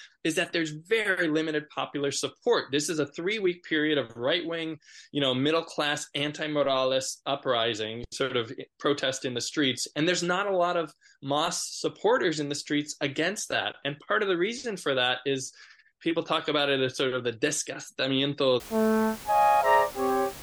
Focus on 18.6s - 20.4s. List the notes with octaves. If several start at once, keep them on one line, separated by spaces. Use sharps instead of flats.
A3
C#5 D#5 F5 G#5
G#4 C5 D5 E5 A#5
C4 G4 C#5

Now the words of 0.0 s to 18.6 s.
is that there's very limited popular support. This is a three week period of right wing, you know, middle class anti Morales uprising, sort of protest in the streets. And there's not a lot of MAS supporters in the streets against that. And part of the reason for that is people talk about it as sort of the desgastamiento,